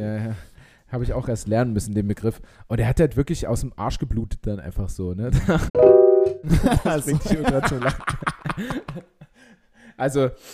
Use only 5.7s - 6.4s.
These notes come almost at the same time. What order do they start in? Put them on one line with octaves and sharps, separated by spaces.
B4 D#5 G4 F#4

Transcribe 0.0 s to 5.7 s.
ja, ja. Habe ich auch erst lernen müssen, den Begriff. Und er hat halt wirklich aus dem Arsch geblutet dann einfach so, ne?